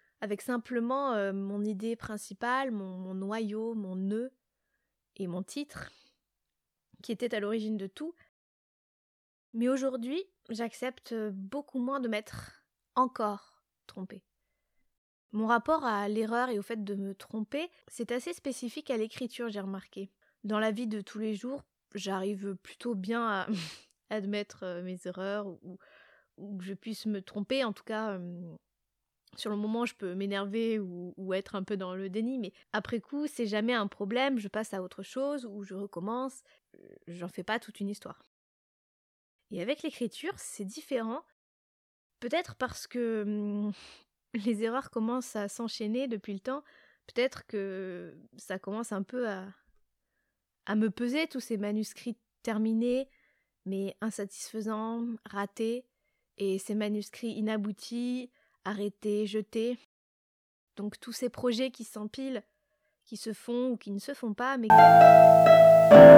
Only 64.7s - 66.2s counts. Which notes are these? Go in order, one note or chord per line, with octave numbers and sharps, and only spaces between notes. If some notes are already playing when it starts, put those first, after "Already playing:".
Already playing: A2 E3 G5 A5
F5
E5
E5
D2 C3 E3 D5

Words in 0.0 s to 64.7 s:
avec simplement euh, mon idée principale, mon, mon, noyau, mon nœud et mon titre qui était à l'origine de tout. Mais aujourd'hui j'accepte beaucoup moins de m'être encore trompée. Mon rapport à l'erreur et au fait de me tromper, c'est assez spécifique à l'écriture, j'ai remarqué. Dans la vie de tous les jours, j'arrive plutôt bien à admettre euh, mes erreurs ou, que je puisse me tromper. En tout cas, euh, sur le moment, je peux m'énerver ou, ou, être un peu dans le déni, mais après coup, c'est jamais un problème. Je passe à autre chose ou je recommence. Euh, j'en fais pas toute une histoire. Et avec l'écriture, c'est différent. Peut-être parce que hum, les erreurs commencent à s'enchaîner depuis le temps. Peut-être que ça commence un peu à me peser tous ces manuscrits terminés, mais insatisfaisants, ratés, et ces manuscrits inaboutis, arrêtés, jetés. Donc tous ces projets qui s'empilent, qui se font ou qui ne se font pas, mais